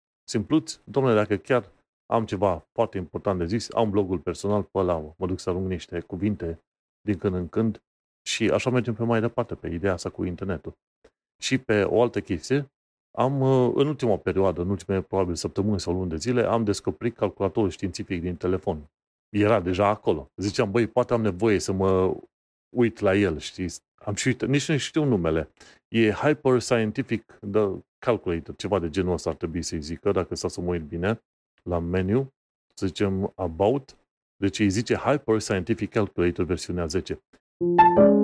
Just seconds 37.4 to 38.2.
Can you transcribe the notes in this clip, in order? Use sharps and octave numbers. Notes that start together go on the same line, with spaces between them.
F3
A5
G#3 C#4 D5